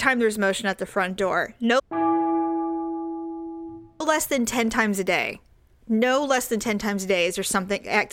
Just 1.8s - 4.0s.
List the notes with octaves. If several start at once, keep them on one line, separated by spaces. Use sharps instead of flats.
E4 G#5 D6